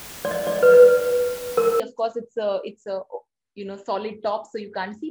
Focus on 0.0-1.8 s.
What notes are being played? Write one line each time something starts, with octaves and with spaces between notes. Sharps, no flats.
D5
D#5
D5
B4
B4
A#4